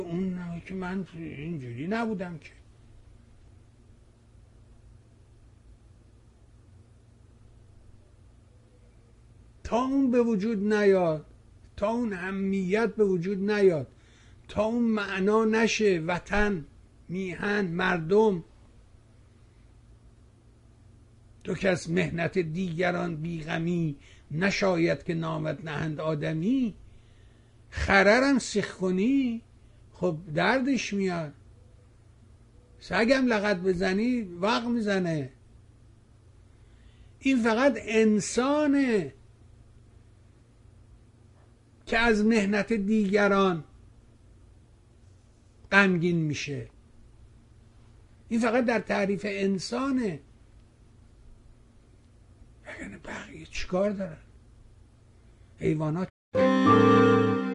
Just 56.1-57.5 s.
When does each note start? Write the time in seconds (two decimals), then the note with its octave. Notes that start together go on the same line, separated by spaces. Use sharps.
56.35 G3 C4 D4 C5
56.65 A2 D4 A4 A#4 D6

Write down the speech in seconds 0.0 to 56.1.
اون که من اینجوری نبودم که. تا اون به وجود نیاد تا اون همیت به وجود نیاد تا اون معنا نشه وطن. میهن مردم. تو از مهنت دیگران بیغمی نشاید که نامت نهند آدمی. خررم سیخ کنی خب دردش میاد. سگم لغت بزنی وقت می‌زنه. این فقط انسانه که از مهنت دیگران غمگین میشه. این فقط در تعریف انسانه. یعنی بقیه چیکار دارن؟ حیوانات